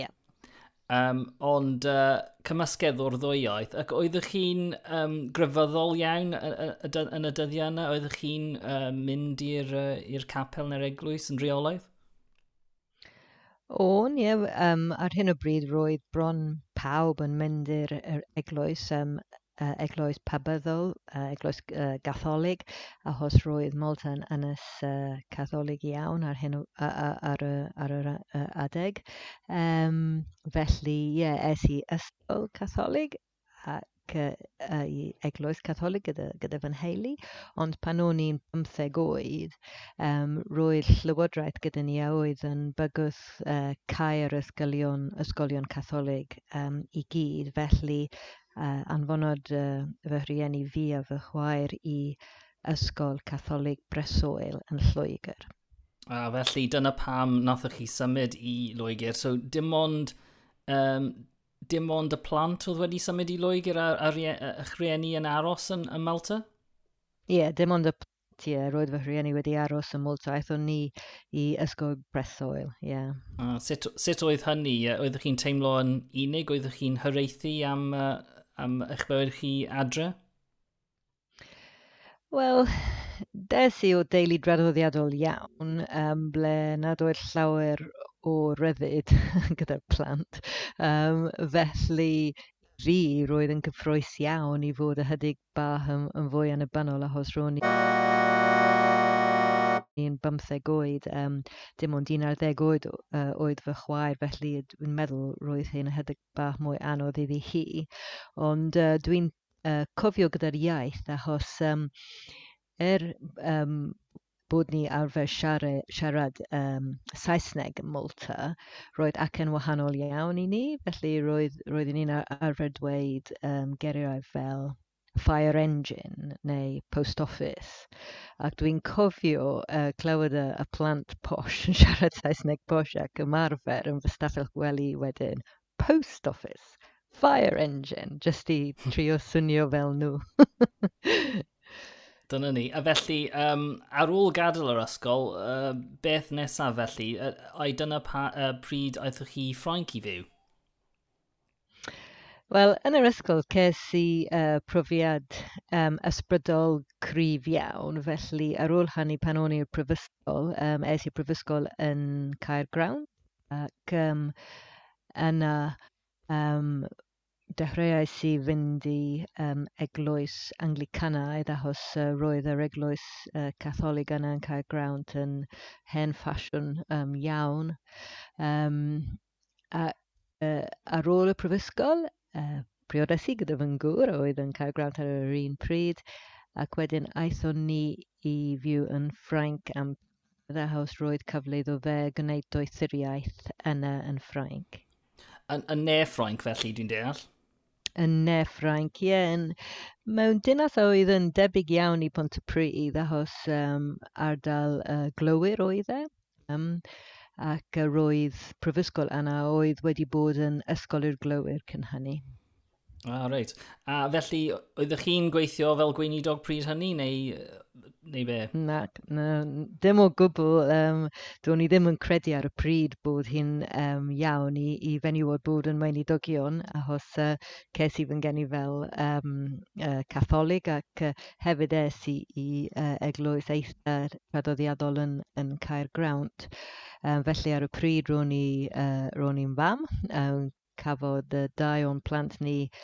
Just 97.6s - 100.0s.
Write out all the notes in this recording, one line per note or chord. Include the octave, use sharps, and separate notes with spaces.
A#2 G3 A#3 F#4 D#5 F#5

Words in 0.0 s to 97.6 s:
Yeah. Um, ond uh, cymysgedd o'r ddwy iaith, ac oeddech chi'n um, gryfyddol iawn yn y dyddiau yna? Oeddech chi'n uh, mynd i'r uh, capel neu'r eglwys yn reolaidd? O'n, ie. Yeah, um, ar hyn o bryd roedd bron pawb yn mynd i'r eglwys. Um, uh, eglwys pabyddol, uh, eglwys uh, gatholig, achos roedd Malta yn ynys uh, catholig iawn ar, hyn, ar, ar, ar yr adeg. Um, felly, ie, yeah, es i ysgol catholig ac uh, i eglwys catholig gyda, gyda fy nheulu, ond pan o'n i'n 15 oed, um, roedd llywodraeth gyda ni a oedd yn bygwth uh, cau'r ysgolion, ysgolion catholig um, i gyd, felly uh, anfonod uh, fy rhieni fi a fy chwaer i ysgol Catholig Bresoel yn Lloegr. A felly dyna pam nathoch chi symud i Lloegr. So dim ond, um, dim ond y plant oedd wedi symud i Lloegr a, a, a, a rhieni yn aros yn, yn Malta? Ie, yeah, dim ond y ie, roedd fy rhieni wedi aros yn Malta, aethon ni i ysgol Brethoel, ie. Yeah. Ah, sut, sut oedd hynny? Oeddech chi'n teimlo yn unig? Oeddech chi'n hyreithi am uh, am eich bywyd chi adre? Wel, des i o deulu draddoddiadol iawn, um, ble nad oedd llawer o ryddid gyda'r plant. Um, felly, fi roedd yn cyffroes iawn i fod yhydig bach yn, yn fwy yn achos ro'n